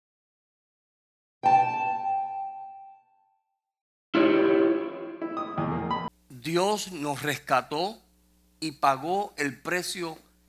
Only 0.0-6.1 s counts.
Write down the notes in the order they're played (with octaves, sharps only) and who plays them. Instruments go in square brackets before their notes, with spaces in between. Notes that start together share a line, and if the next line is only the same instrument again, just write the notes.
[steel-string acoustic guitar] G5 A5
[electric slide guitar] E4 F4 G4 C#5
[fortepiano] E4
D#6
E2
A#3
B5